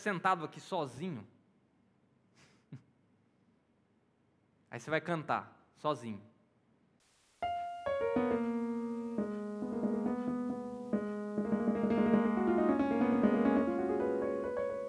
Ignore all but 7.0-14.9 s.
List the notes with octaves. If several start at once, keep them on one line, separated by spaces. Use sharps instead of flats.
F5
C#5
A#4
B3
A#3
G#3
B3
A#3
G#3
A#3
B3
B3
B3
G#3
G#3
A#3
G#3
A#3
G#3
A#3
G#3
A#3
G#3
A#3
G#3
A#3
F#4
F4
D#4
C#4
C#4
A#3
B3
B3
G#3
A#3
C#4
C#4
F4
F#4
G#4
B4
C#5
B4
C#5
B4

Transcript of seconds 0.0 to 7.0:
sentado aqui sozinho. Aí você vai cantar, sozinho.